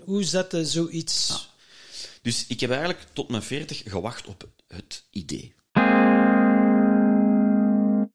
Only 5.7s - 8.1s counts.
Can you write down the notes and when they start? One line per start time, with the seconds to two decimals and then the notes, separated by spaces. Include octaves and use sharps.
5.77 G#3 A#3 C4 G#4